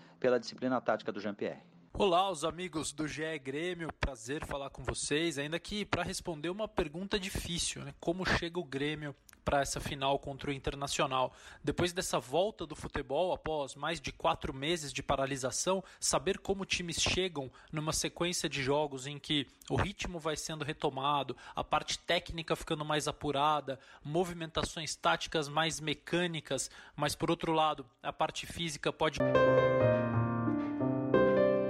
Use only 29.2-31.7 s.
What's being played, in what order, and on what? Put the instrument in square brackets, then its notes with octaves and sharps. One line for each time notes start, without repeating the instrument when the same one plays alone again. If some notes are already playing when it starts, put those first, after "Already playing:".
Already playing: [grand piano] C3 D5
C5
C3
C5
A#2 D#5
A#2
D4
C3
G3 C5
D5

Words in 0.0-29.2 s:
pela disciplina tática do Jean-Pierre. Olá, os amigos do GE Grêmio, prazer falar com vocês. Ainda que para responder uma pergunta difícil, né? Como chega o Grêmio para essa final contra o Internacional. Depois dessa volta do futebol, após mais de quatro meses de paralisação, saber como times chegam numa sequência de jogos em que o ritmo vai sendo retomado, a parte técnica ficando mais apurada, movimentações táticas mais mecânicas, mas por outro lado, a parte física pode